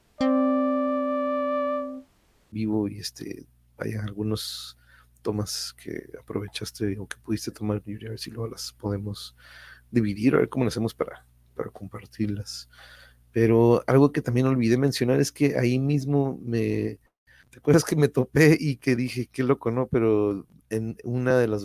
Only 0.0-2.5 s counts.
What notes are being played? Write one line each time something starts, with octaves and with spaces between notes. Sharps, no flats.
C4 D5